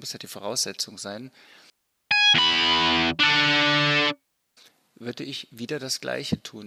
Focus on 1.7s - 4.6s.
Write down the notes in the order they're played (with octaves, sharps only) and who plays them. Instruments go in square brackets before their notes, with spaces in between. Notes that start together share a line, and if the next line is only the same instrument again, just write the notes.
[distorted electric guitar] G#5
E2 B5
D4 A4